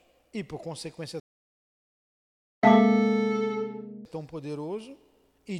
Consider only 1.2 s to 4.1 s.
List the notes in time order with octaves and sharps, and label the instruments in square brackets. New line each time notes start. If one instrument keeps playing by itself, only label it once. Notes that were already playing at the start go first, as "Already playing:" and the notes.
[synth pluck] C3 G#3 A#3 [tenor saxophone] A4 [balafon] E5 A5 [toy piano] F5 D6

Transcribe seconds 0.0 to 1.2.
e por consequência